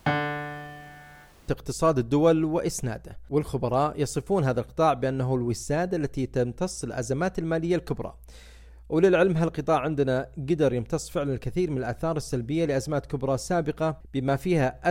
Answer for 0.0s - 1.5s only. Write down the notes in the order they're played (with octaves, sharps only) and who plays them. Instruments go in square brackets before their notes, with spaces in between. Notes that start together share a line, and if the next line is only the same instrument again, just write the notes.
[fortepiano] D3